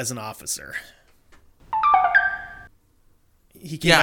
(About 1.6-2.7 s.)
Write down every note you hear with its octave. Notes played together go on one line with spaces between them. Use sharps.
A5
D6
F#5
F5
G6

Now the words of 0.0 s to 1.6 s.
as an officer.